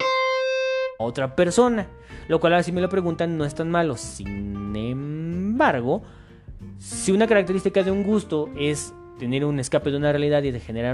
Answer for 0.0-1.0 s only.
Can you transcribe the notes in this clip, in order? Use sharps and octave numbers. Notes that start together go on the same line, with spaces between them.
C5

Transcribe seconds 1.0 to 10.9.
otra persona. Lo cual, si me lo preguntan, no es tan malo. Sin embargo, si una característica de un gusto es tener un escape de una realidad y de generar